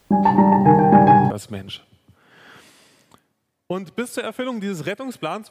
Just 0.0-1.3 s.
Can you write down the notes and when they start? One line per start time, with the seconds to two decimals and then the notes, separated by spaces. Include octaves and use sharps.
0.10 G3 G#5
0.25 A5
0.38 G3 A#5
0.52 A5
0.65 D#3 G#5
0.79 G5
0.92 G3 G#5
1.07 G#5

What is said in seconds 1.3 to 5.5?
als Mensch. Und bis zur Erfüllung dieses Rettungsplans